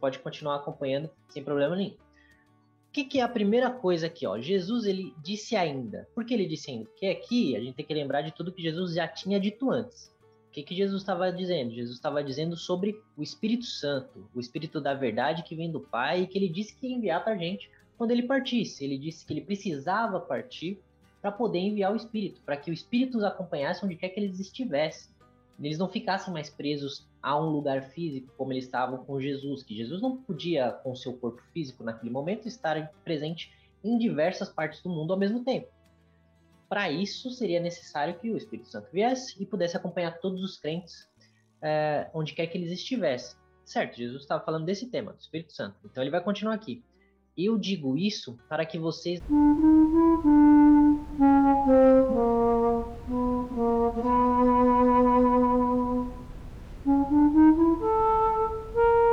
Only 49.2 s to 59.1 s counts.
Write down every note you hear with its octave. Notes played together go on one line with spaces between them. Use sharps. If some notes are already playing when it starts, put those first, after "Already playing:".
D4
E4
D#4
E4
D4
C#4
C4
A3
A#3
B3
B3
A#3
A#3
B3
C#4
D4
D#4
E4
A4
A#4